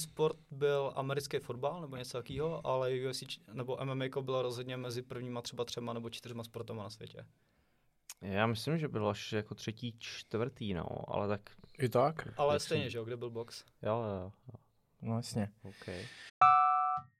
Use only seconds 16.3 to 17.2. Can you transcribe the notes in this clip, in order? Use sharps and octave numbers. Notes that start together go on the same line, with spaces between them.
F#5 D6 E6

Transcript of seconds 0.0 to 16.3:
sport byl americký fotbal nebo něco takového, ale UFC nebo MMA bylo rozhodně mezi prvníma třeba třema nebo čtyřma sportama na světě. Já myslím, že bylo až jako třetí, čtvrtý, no, ale tak I tak? Ale Myslím. stejně, že jo, kde byl box. jo, jo, jo. No jasně. OK.